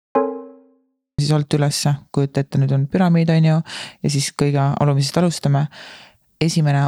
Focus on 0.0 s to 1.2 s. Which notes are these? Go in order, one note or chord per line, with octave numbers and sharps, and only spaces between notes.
C4 A4 A#4 C#5 G#5 C6